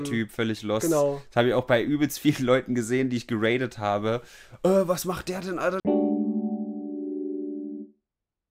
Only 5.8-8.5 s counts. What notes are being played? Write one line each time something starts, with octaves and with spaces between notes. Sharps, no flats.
G#3 A3 D4 F#4 G4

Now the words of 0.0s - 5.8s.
Typ, völlig lost. Genau. Das habe ich auch bei übelst vielen Leuten gesehen, die ich geradet habe. Äh, was macht der denn, Alter?